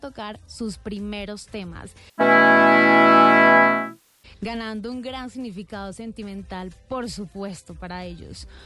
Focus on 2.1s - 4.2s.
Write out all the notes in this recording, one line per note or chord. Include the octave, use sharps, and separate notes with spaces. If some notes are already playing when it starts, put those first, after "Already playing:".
B2 E3 A3 C#4 E4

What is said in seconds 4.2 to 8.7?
ganando un gran significado sentimental, por supuesto, para ellos.